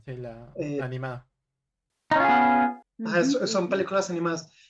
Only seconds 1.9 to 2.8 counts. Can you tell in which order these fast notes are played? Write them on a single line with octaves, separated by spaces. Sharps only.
D#4 C#4 F4 G#4 B3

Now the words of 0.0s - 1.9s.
Sí, la eh, animada.